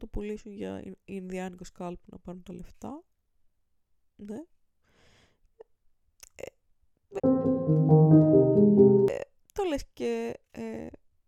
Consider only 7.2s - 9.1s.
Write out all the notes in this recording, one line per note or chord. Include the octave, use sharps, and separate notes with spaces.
C4
C4
D#3
D#3
D#4
C3
G#3
C3